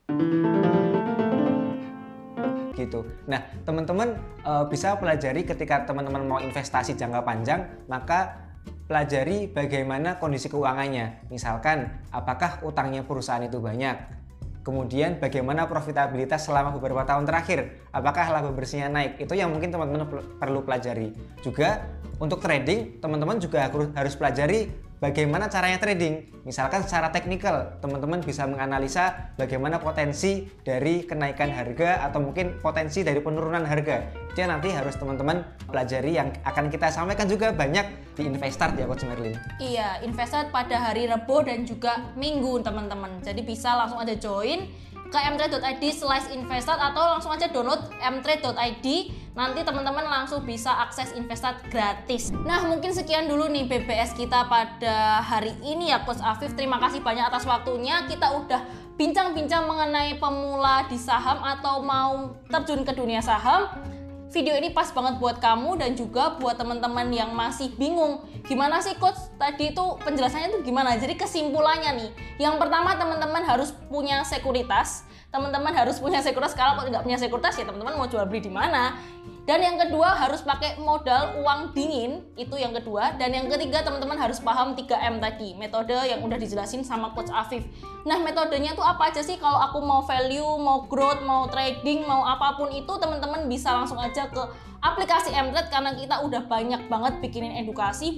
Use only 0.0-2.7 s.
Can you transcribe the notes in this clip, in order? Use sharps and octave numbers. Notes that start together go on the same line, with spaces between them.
D3
E3
E3
A3
G3
F3
G3
A3
A#3
A3
C4
D4
C4
A#3
C4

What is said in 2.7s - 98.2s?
gitu. Nah, teman-teman e, bisa pelajari ketika teman-teman mau investasi jangka panjang, maka pelajari bagaimana kondisi keuangannya. Misalkan, apakah utangnya perusahaan itu banyak? Kemudian bagaimana profitabilitas selama beberapa tahun terakhir? Apakah laba bersihnya naik? Itu yang mungkin teman-teman perlu pelajari. Juga untuk trading, teman-teman juga harus pelajari bagaimana caranya trading. Misalkan secara teknikal, teman-teman bisa menganalisa bagaimana potensi dari kenaikan harga atau mungkin potensi dari penurunan harga. Yang nanti harus teman-teman pelajari yang akan kita sampaikan juga banyak di Investart ya Coach Merlin. Iya, Investart pada hari Rebo dan juga Minggu teman-teman. Jadi bisa langsung aja join ke mtrade.id slash investart atau langsung aja download mtrade.id nanti teman-teman langsung bisa akses investart gratis. Nah mungkin sekian dulu nih BBS kita pada hari ini ya Coach Afif. Terima kasih banyak atas waktunya. Kita udah bincang-bincang mengenai pemula di saham atau mau terjun ke dunia saham. Video ini pas banget buat kamu dan juga buat teman-teman yang masih bingung. Gimana sih coach? Tadi itu penjelasannya tuh gimana? Jadi kesimpulannya nih yang pertama teman-teman harus punya sekuritas teman-teman harus punya sekuritas kalau nggak punya sekuritas ya teman-teman mau jual beli di mana dan yang kedua harus pakai modal uang dingin, itu yang kedua. Dan yang ketiga teman-teman harus paham 3M tadi, metode yang udah dijelasin sama Coach Afif. Nah metodenya tuh apa aja sih kalau aku mau value, mau growth, mau trading, mau apa pun itu teman-teman bisa langsung aja ke aplikasi Mtrade karena kita udah banyak banget bikinin edukasi